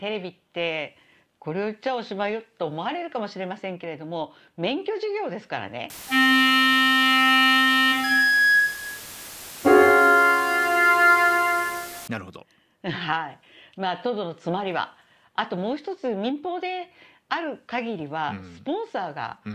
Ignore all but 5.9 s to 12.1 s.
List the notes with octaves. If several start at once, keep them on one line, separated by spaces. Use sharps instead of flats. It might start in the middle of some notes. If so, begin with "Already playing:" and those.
C4
G#6
C#4 F4 F#4 G#4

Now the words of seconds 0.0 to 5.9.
テレビってこれを言っちゃおしまいよと思われるかもしれませんけれども免許授業ですからね。